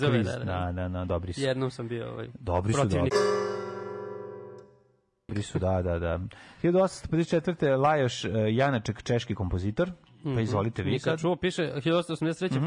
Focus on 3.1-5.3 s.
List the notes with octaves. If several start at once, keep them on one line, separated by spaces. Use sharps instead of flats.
G#2 B2 G3 D5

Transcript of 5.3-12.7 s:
dobri su, da, da, da. 1854. Lajoš uh, Janaček, češki kompozitor. Pa izvolite vi sad. čuo, piše 1883.